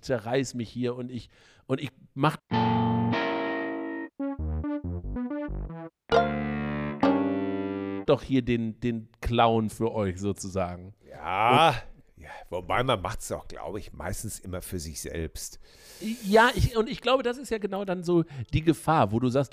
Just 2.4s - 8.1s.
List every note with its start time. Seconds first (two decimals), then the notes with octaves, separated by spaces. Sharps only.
2.51 F#2 A#2 A4
3.12 C#4 E4 A#4
4.20 C#4
4.39 D#2
4.64 D4
4.84 F2
5.04 G1
5.16 B3
5.30 D4
5.49 G1
5.69 E3
6.12 D2 A#4 C5 F5
7.03 G2 D#3 C#4 D4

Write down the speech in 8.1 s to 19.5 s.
doch hier den, den Clown für euch sozusagen. Ja. Ja. Wobei man macht es auch, glaube ich, meistens immer für sich selbst. Ja, ich, und ich glaube, das ist ja genau dann so die Gefahr, wo du sagst,